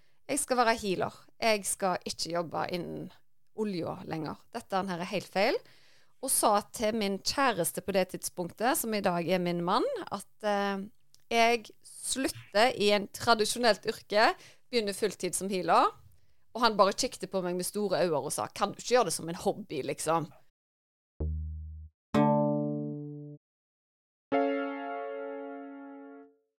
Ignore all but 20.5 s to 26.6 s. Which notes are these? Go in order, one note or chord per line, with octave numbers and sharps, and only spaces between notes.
D#2
D3 A3
C#4 A4 C#5 F5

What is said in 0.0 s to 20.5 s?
jeg skal være healer. Jeg skal ikke jobbe innen olja lenger. Dette her er helt feil. Og sa til min kjæreste på det tidspunktet, som i dag er min mann, at eh, jeg slutter i en tradisjonelt yrke, begynner fulltid som healer. Og han bare kikket på meg med store øyne og sa kan du ikke gjøre det som en hobby, liksom?